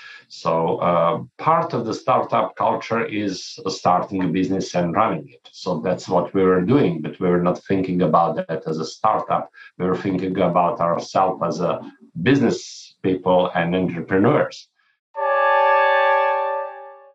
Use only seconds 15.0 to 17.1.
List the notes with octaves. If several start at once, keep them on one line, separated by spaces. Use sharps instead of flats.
G4 C#5 D5 G#5 A5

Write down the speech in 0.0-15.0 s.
So uh, part of the startup culture is starting a business and running it. So that's what we were doing, but we were not thinking about that as a startup. We were thinking about ourselves as a business people and entrepreneurs.